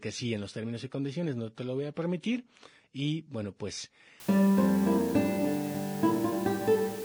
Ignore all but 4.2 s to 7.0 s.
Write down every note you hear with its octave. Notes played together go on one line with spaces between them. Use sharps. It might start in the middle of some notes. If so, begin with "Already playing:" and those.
G3 D5
F2 C5
A#3 E4
G3 D4
D3
G3
A#2 E4
F4
G3
G4
G3
A4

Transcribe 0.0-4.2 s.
que sí en los términos y condiciones, no te lo voy a permitir, y bueno, pues